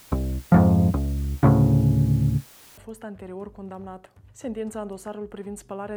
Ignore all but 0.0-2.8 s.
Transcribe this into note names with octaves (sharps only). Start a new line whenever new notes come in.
C2
F2 G#2 F3
C#2
D2 A2 C#3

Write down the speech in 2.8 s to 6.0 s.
fost anterior condamnat. Sentința în dosarul privind spălare